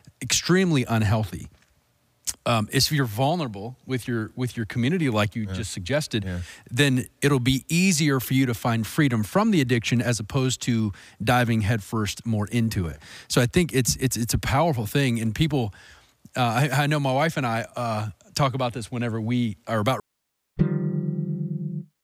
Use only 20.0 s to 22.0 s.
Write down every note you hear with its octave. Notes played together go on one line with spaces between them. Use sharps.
D3 D#3 F3 G3